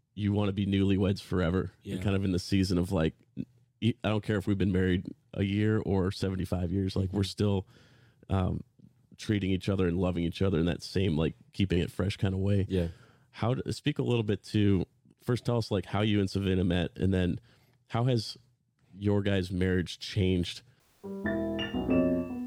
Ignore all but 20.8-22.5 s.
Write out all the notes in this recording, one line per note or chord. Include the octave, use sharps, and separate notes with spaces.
G3
E1 E4 A6
A6 F7
B1 E2
F2 B2 A4 C#5 D#5 E7
B3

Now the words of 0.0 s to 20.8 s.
you want to be newlyweds forever. Yeah. kind of in the season of like I don't care if we've been married a year or 75 years, like we're still um, treating each other and loving each other in that same like keeping it fresh kind of way. yeah How to speak a little bit to first tell us like how you and Savannah met and then how has your guys' marriage changed?